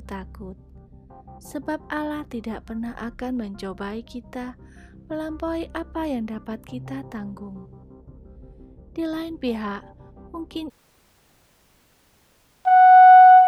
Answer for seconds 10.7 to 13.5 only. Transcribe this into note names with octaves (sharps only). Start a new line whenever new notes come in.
F#5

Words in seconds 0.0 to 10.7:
takut, sebab Allah tidak pernah akan mencobai kita melampaui apa yang dapat kita tanggung. Di lain pihak, mungkin